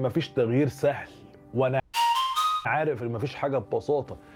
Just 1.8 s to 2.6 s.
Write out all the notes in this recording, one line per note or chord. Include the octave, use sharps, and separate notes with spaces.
A#5
C6
D#6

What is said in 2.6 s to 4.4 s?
عارف إن مفيش حاجة ببساطة.